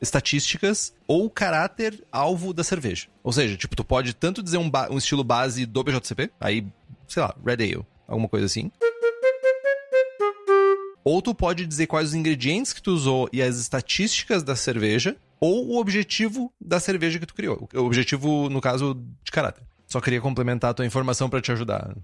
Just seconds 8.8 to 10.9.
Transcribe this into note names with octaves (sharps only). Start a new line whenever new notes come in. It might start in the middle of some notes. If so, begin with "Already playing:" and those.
A#4
A#4
C5
C5
C#5
C5
G#4
G4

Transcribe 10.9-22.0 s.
Ou tu pode dizer quais os ingredientes que tu usou e as estatísticas da cerveja, ou o objetivo da cerveja que tu criou. O objetivo, no caso, de caráter. Só queria complementar a tua informação para te ajudar.